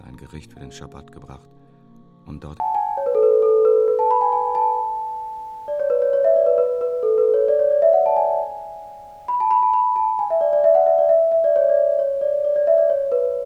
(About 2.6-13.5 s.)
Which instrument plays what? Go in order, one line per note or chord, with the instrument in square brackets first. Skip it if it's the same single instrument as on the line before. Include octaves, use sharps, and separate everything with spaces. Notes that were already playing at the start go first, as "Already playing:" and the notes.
Already playing: [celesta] F#5 G#5 A5
G#5
C#5
B4
A4
B4
A4
B4
B4
A5
B5
G#5
G#5
A5
D5
C#5
B4
C#5
C#5
E5
D5
B4
B4
B4
A4
B4
C#5
D5
C#5
D5
E5
F#5
A5
G#5
B5
A5
B5
A5
B5
A5
G#5
E5
D5
D5
E5
F#5
E5
D5
E5
E5
D5
C#5
D5
C#5
D5
D5
D5
E5
D5
C#5
B4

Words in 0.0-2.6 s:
ein Gericht für den Schabbat, gebracht und dort